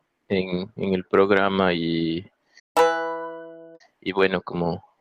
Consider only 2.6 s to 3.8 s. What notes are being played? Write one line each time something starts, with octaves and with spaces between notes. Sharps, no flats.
E3 B4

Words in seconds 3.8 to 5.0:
bueno, como,